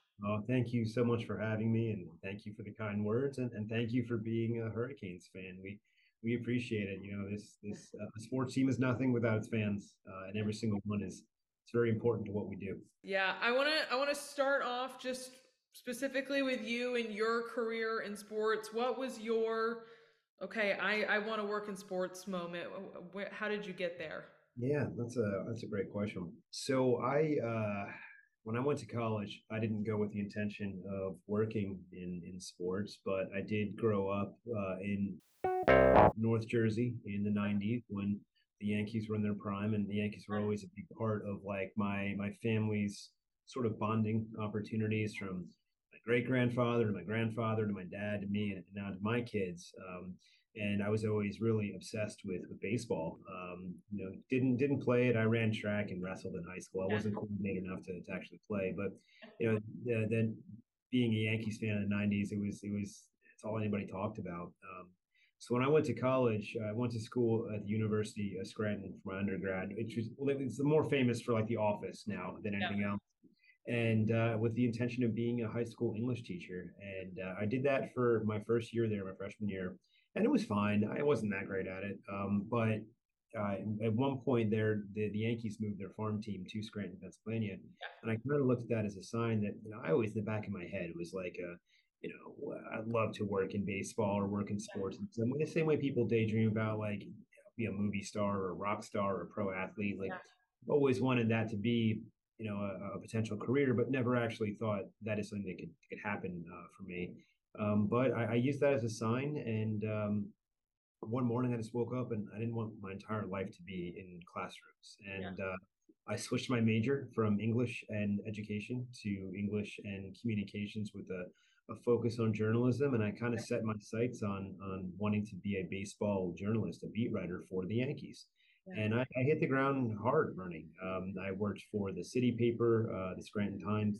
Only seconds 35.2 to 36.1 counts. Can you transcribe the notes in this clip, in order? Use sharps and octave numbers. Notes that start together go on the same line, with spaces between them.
F#4
C2 C4 C#5
B1 E2 G#2 B2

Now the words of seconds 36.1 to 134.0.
North Jersey in the '90s when the Yankees were in their prime, and the Yankees were always a big part of like my my family's sort of bonding opportunities from great grandfather to my grandfather to my dad to me and now to my kids. Um, and I was always really obsessed with with baseball. Um, you know, didn't didn't play it. I ran track and wrestled in high school. I wasn't coordinated enough to, to actually play, but you know, then being a Yankees fan in the '90s, it was it was it's all anybody talked about. Um, so when I went to college, I went to school at the University of Scranton for my undergrad, which was well, it's more famous for like The Office now than anything yeah. else and uh, with the intention of being a high school English teacher. And uh, I did that for my first year there, my freshman year, and it was fine. I wasn't that great at it, um, but uh, at one point there, the, the Yankees moved their farm team to Scranton, Pennsylvania, and I kind of looked at that as a sign that you know I always in the back of my head was like a you know, I'd love to work in baseball or work in sports. And the same way people daydream about like be a movie star or a rock star or a pro athlete. Like, yeah. always wanted that to be you know a, a, potential career, but never actually thought that is something that could could happen uh, for me. Um, but I, I used that as a sign, and um, one morning I just woke up and I didn't want my entire life to be in classrooms, and yeah. uh, I switched my major from English and education to English and communications with a, a focus on journalism, and I kind of set my sights on on wanting to be a baseball journalist, a beat writer for the Yankees. And I, I, hit the ground hard running. Um, I worked for the city paper, uh, the Scranton Times,